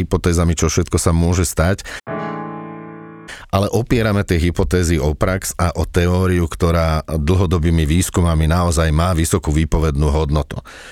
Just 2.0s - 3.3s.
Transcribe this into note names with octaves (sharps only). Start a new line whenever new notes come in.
A2 E3 G#3 D4